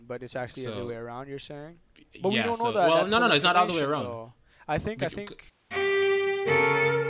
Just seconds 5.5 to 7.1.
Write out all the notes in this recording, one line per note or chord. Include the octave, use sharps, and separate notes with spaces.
G4
C#3 A4 A#4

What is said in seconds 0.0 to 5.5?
But it's actually the other way around. You're saying. But we don't know that. Well, that no, no, no, it's not all the way around. though. I think I think